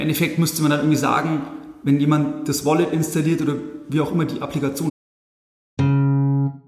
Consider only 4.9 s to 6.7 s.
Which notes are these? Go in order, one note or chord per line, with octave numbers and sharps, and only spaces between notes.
C#3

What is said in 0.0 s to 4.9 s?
Endeffekt müsste man dann irgendwie sagen, wenn jemand das Wallet installiert oder wie auch immer die Applikation